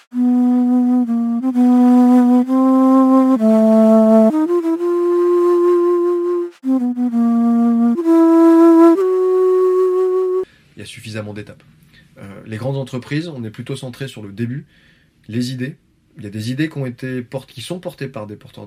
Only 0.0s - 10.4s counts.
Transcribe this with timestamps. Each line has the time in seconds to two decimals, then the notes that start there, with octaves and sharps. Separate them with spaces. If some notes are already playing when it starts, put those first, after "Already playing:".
0.13 B3
1.06 A#3
1.42 C4
1.53 B3
2.46 C4
3.39 A3
4.32 D#4
4.47 F4
4.62 E4
4.78 F4
6.64 C4
6.80 B3
6.95 B3
7.11 A#3
7.96 F4
8.04 E4
8.96 G4
9.01 F#4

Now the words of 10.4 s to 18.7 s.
il y a suffisamment d'étapes. Euh, les grandes entreprises, on est plutôt centré sur le début, les idées. Il y a des idées qui ont été portes, qui sont portées par des porteurs